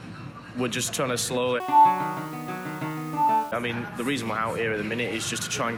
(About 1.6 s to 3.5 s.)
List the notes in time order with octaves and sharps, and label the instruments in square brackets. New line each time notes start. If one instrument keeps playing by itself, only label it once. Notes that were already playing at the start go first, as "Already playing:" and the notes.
Already playing: [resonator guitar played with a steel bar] F#4
D4
F#3
D#3
D#3
B3
F#3
D#3
D#3
B3
D4
A3